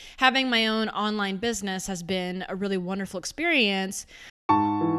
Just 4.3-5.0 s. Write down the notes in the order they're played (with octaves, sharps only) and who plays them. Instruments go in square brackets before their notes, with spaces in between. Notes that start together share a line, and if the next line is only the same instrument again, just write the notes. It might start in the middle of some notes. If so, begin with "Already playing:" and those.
[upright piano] G#2 A5 C#6
E3